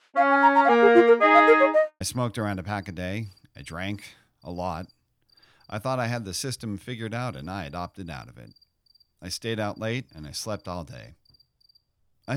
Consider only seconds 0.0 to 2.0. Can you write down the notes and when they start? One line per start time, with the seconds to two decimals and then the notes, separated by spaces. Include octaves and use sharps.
0.16 C#4 F5
0.30 G#5
0.42 A#5
0.55 A#5
0.65 F5
0.68 A#3 G#5
0.82 G#4
0.95 F4
1.08 A#4
1.21 D#4 G#4 D#5
1.34 F5
1.47 A#4
1.60 C#5
1.74 D#5